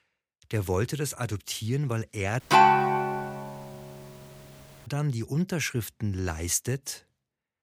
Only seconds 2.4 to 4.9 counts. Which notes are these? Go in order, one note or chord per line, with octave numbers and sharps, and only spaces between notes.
C#3 G#3 F#4 G5 A5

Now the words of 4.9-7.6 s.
dann die Unterschriften leistet,